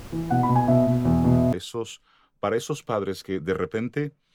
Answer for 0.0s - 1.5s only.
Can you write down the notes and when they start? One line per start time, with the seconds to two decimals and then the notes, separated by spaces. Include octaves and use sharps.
0.12 E3
0.30 B2 F#5
0.43 B5
0.49 B2
0.55 G#5
0.67 B2 E5
0.86 B2
1.05 E2
1.24 B2